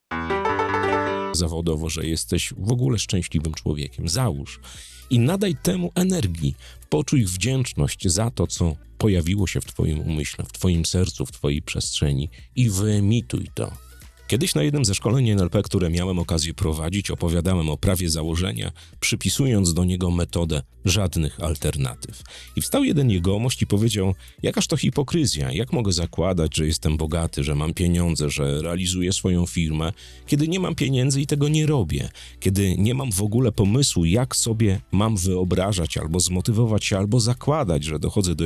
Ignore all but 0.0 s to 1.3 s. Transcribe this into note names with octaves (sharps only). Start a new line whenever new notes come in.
E2
G3 G4
A4
G2
A4
G2
A4
G4
D4 A4
G3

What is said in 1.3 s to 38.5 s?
zawodowo, że jesteś w ogóle szczęśliwym człowiekiem. Załóż. I nadaj temu energii. Poczuj wdzięczność za to, co pojawiło się w Twoim umyśle, w Twoim sercu, w Twojej przestrzeni i wyemituj to. Kiedyś na jednym ze szkoleń NLP, które miałem okazję prowadzić, opowiadałem o prawie założenia, przypisując do niego metodę żadnych alternatyw. I wstał jeden jegomość i powiedział: Jakaż to hipokryzja, jak mogę zakładać, że jestem bogaty, że mam pieniądze, że realizuję swoją firmę, kiedy nie mam pieniędzy i tego nie robię, kiedy nie mam w ogóle pomysłu, jak sobie mam wyobrażać albo zmotywować się, albo zakładać, że dochodzę do